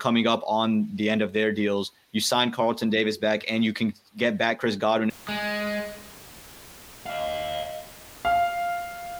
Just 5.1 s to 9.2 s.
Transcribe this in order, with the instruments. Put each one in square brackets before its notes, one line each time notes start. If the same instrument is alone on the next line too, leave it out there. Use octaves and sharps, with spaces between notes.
[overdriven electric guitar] G#3
[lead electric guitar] D#5 F5
[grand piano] F5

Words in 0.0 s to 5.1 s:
coming up on the end of their deals. You sign Carlton Davis back, and you can get back Chris Godwin